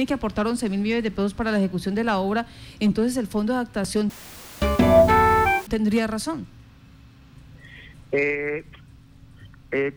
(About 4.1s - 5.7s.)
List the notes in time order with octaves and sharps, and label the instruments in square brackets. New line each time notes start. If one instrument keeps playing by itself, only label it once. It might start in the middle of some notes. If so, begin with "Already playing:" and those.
[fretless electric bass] C#2 [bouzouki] G#3 D5
[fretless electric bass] D#1 F#2 B3 [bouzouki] E3 A3 D5
[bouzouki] A2 F#3 F#4 [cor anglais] A4
[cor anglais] G5